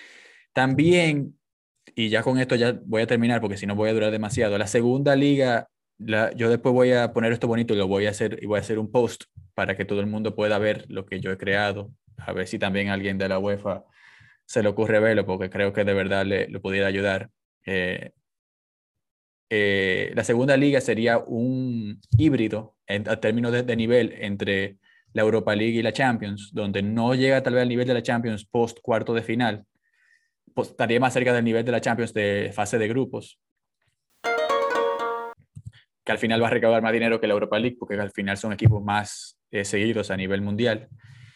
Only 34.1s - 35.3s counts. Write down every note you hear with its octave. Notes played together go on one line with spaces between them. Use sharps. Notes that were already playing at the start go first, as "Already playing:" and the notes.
A#3 F5
D#5
A#3 C#5
C#5
B4
A#3 C#5
A#3